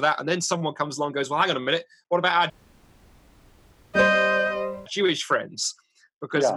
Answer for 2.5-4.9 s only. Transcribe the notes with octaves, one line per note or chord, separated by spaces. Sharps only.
G3 C5 D#5 G6